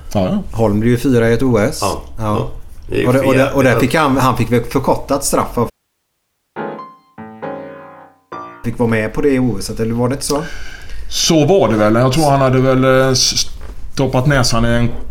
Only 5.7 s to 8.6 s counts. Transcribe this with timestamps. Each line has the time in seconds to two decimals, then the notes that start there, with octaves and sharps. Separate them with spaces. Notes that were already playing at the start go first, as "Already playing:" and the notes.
6.56 D#3 F3 G#3 A3 B3 C#4
6.79 C6
7.18 A2
7.42 F#2 D#3 G#3 C4 C#4
8.32 A#1 D6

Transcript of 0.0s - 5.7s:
Ja. Holm blev ju fyra i ett OS. Ja. Ja. Det Och, det, och, det, och där fick han, han fick väl förkortat straff och